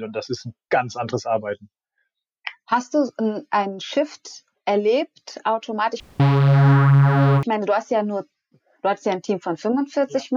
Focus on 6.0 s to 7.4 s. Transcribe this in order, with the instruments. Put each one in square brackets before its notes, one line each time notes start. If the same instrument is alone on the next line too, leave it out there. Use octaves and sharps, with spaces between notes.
[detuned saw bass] C#3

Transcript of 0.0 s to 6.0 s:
Und das ist ein ganz anderes Arbeiten. Hast du einen Shift erlebt automatisch?